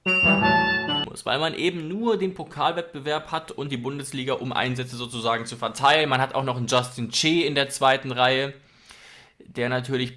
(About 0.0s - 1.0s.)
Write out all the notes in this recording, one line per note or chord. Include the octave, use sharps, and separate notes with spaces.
F#3 D7 F7
D#2 E3 G3
A2 F#3 A5
D3 F#7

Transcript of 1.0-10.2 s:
muss, weil man eben nur den Pokalwettbewerb hat und die Bundesliga, um Einsätze sozusagen zu verteilen. Man hat auch noch einen Justin Che in der zweiten Reihe, der natürlich